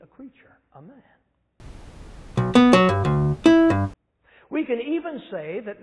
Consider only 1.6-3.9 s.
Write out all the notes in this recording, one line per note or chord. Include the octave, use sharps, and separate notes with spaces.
B1
B3
F#3
G2
D2
E4
G2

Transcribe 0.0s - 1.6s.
a creature, a man.